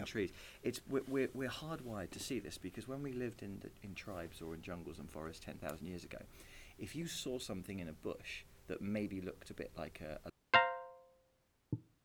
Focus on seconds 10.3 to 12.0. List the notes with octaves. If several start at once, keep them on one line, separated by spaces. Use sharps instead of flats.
C5 F5 A#5